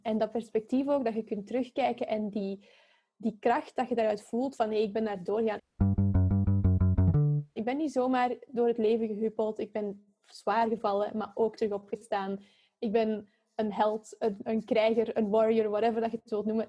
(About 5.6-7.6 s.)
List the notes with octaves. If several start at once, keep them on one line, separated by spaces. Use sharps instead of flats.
G2
G2
F#2
G2
G2
F#2
F#2
F#2
E3
D3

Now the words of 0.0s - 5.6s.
En dat perspectief ook, dat je kunt terugkijken en die, die kracht dat je daaruit voelt van hé, ik ben daar doorgaan.